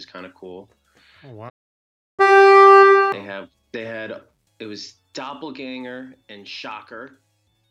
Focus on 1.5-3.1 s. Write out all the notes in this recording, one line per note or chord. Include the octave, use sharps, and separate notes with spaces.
G4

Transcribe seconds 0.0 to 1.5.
is kind of cool. Oh wow.